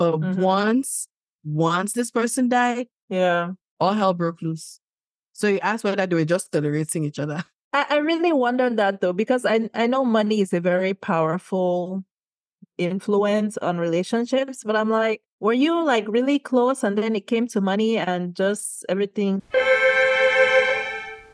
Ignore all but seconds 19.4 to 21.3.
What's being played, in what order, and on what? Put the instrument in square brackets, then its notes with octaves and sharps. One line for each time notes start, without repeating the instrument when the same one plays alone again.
[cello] A4 G5 [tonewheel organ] C5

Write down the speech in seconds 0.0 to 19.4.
But Mhm. once, once this person died, Yeah. all hell broke loose. So you asked whether they were just tolerating each other. I, I really wonder that though, because I, I know money is a very powerful influence on relationships, but I'm like, were you like really close and then it came to money and just everything